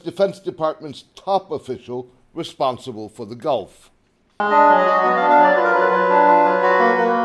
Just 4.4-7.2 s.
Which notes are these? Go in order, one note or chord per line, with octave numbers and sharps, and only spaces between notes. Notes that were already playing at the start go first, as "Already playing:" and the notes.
Already playing: G#3
D4 D#5
F#3
D#5
F#4
B3 D#5
F5
D4
F5
F#3
D5
F4 B4
A#4
F#3 B4
F#3
D4
F4
F#3
F#4
A#3
A#3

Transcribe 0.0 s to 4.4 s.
Defense Department's top official responsible for the Gulf.